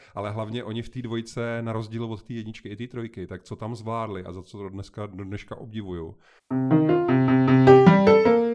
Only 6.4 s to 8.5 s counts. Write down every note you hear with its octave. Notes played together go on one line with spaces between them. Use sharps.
C3
D#3
F4
C3
C3
C3
G4
G3
A4
A#3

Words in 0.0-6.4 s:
Ale hlavně oni v té dvojce, na rozdíl od té jedničky i té trojky, tak co tam zvládli a za co to dneska, do dneška obdivuju,